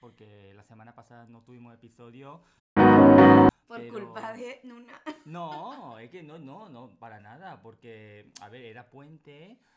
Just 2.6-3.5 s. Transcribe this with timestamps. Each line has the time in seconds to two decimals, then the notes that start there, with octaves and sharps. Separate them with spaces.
2.77 G#2 D#3 F#3 B3 F#4
2.97 C#4
3.18 G#2 D#3 F#3 B3 F#4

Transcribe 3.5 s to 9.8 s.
Por culpa de Nuna. No, es que no, no, no, para nada. Porque, a ver, era puente